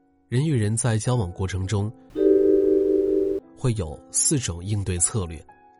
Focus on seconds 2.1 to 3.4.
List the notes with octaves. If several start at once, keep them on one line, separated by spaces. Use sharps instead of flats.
D#4 F#4 G4 A4 B4 D5